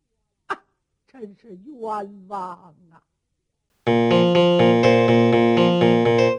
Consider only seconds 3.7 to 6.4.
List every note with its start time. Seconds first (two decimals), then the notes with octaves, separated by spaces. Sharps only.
3.87 A#2
4.11 F3
4.35 F3
4.60 A#2
4.83 A#2 C5
5.08 A#2
5.33 A#2
5.57 F3
5.81 A#2
6.06 A#2
6.19 C5